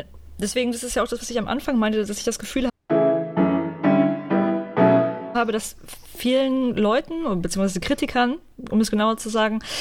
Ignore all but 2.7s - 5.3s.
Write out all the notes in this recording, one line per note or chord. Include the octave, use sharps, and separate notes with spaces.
C#3 E3 A3 E4
F#2 E3 A3 C#4
D3 G3 C#4 E4
A2 G3 B3 E4
B2 F#3 A3 C#4 E4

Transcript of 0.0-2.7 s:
deswegen, das ist ja auch das, was ich am Anfang meinte, dass ich das Gefühl